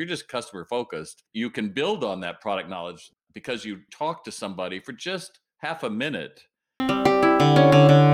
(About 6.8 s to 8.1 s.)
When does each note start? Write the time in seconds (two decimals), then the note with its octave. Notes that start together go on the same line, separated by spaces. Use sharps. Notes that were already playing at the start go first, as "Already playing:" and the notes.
Already playing: C4
6.89 G3
7.05 G4
7.23 E4
7.40 D3
7.56 C#4
7.72 D3
7.89 D3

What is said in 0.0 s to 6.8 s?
you're just customer focused, you can build on that product knowledge because you talk to somebody for just half a minute.